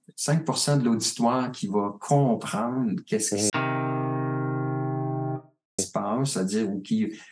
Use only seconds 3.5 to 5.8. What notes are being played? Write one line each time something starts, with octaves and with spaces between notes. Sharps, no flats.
C3 D#3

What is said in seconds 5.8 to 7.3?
se passe, c'est-à-dire ou qui